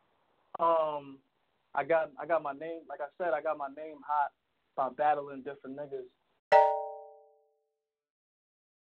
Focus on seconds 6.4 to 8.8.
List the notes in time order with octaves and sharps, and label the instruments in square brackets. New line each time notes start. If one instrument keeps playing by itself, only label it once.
[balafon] A4 D5 D#5 G5 A#5